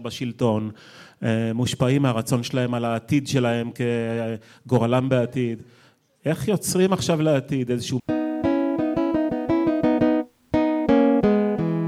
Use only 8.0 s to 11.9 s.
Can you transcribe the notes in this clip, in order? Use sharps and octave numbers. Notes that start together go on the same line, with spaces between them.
B3 D#4
C#4 E4
B3 D#4
C#4 E4
B3 D#4
B3 D#4
C#4 E4
B3 D#4
B3 D#4
B3 D#4
B3 D#4
A#3 C#4
G#3 B3
E3 G#3